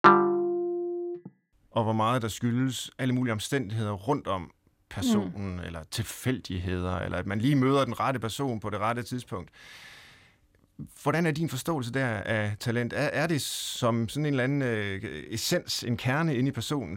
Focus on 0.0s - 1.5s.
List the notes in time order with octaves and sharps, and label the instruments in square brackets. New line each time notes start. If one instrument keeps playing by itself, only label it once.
[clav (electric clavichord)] D3 G3 [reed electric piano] F4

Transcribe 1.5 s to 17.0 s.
og hvor meget der skyldes alle mulige omstændigheder rundt om personen, mm. eller tilfældigheder, eller at man lige møder den rette person på det rette tidspunkt. Hvordan er din forståelse der af talent? Er, er det som sådan en eller anden øh, essens, en kerne inde i personen,